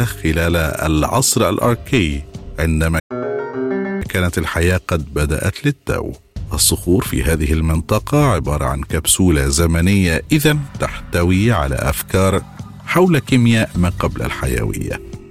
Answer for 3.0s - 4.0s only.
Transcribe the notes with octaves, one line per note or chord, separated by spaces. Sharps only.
B2
C#3
A#4
C3
G3
G3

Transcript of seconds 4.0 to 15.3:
كانت الحياة قد بدأت للتو. الصخور في هذه المنطقة عبارة عن كبسولة زمنية إذا تحتوي على أفكار حول كيمياء ما قبل الحيوية.